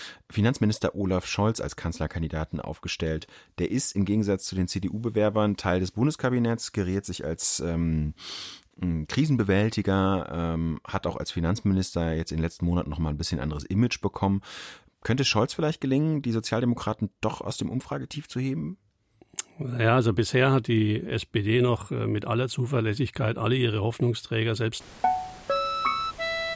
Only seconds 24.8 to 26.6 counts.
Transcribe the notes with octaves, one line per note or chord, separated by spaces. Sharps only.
F#5 A5
C#5 E6
C#6 D#6 C#7
E5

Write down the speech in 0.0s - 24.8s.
Finanzminister Olaf Scholz als Kanzlerkandidaten aufgestellt. Der ist im Gegensatz zu den CDU-Bewerbern Teil des Bundeskabinetts, geriert sich als ähm, Krisenbewältiger, ähm, hat auch als Finanzminister jetzt in den letzten Monaten noch mal ein bisschen anderes Image bekommen. Könnte Scholz vielleicht gelingen, die Sozialdemokraten doch aus dem Umfragetief zu heben? Ja, also bisher hat die SPD noch äh, mit aller Zuverlässigkeit alle ihre Hoffnungsträger selbst